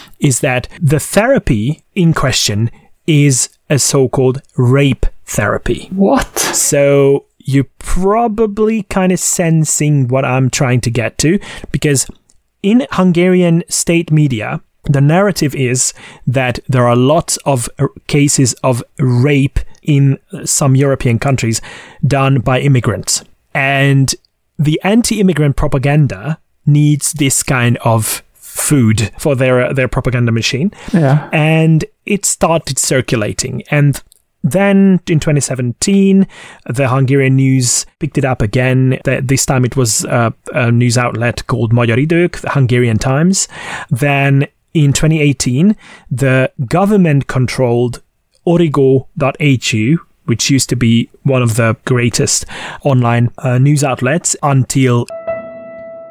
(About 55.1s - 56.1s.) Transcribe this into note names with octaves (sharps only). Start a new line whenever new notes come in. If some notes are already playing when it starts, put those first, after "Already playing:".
Already playing: E5
E5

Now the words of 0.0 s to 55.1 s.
is that the therapy in question is a so called rape therapy. What? So you're probably kind of sensing what I'm trying to get to because in Hungarian state media, the narrative is that there are lots of uh, cases of rape in uh, some European countries done by immigrants. And the anti immigrant propaganda needs this kind of food for their their propaganda machine Yeah. and it started circulating. And then in 2017, the Hungarian news picked it up again. Th- This time it was uh, a news outlet called Magyar Idők, the Hungarian Times. Then in 2018, the government controlled origo.hu which used to be one of the greatest online uh, news outlets until